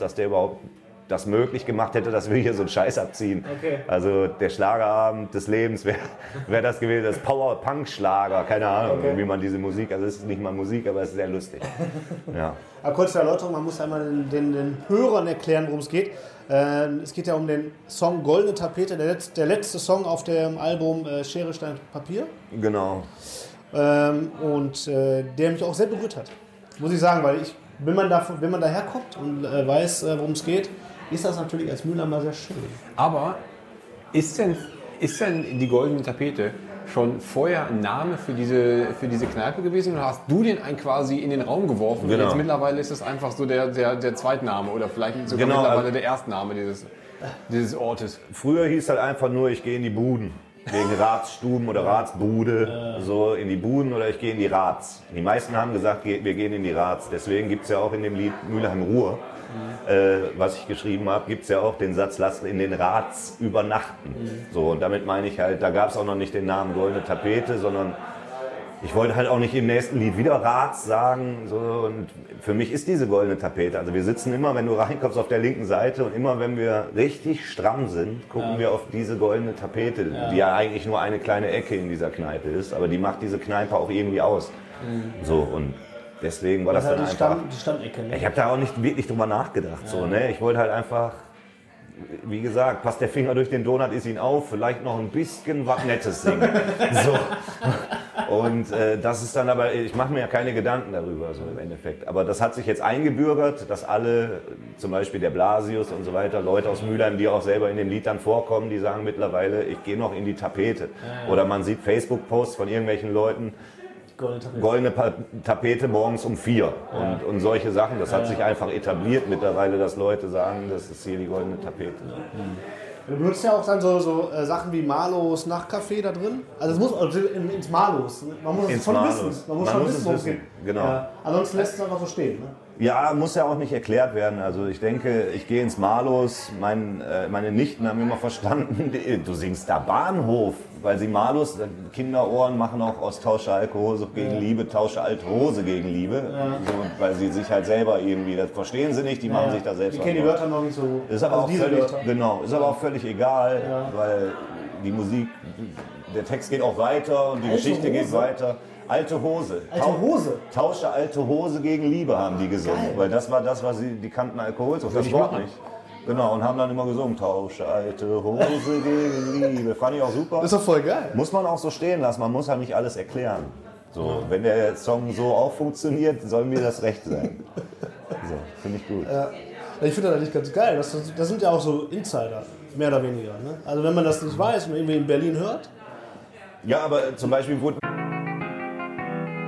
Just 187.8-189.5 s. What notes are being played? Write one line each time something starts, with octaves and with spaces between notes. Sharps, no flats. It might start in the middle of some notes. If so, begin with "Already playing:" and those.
C#3 E3 A3 F4
F#4
F#4
G4
F3 G#3 C4 G#4
G4
F4
E3 G3 B3 F#4
G#4